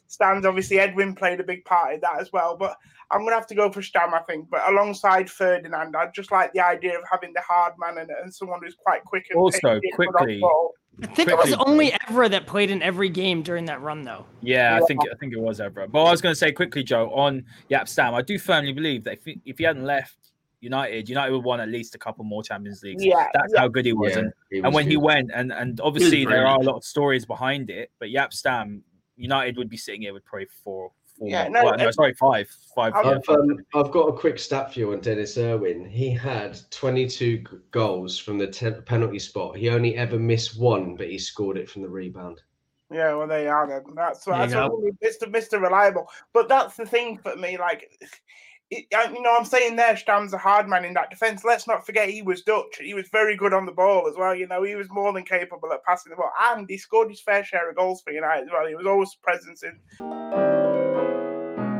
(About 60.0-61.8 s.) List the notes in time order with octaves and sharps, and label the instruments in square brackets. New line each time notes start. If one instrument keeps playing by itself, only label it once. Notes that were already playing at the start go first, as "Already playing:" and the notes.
Already playing: [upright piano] A#3 D#4 G4
[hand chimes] E5
[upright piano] D#3 G3 C4 E4 G4 [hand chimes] D5
[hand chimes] C#5
B4
C5
[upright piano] B3 E4 G#4 B4 E5 [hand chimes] C#5
[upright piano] B2 G#3 C#4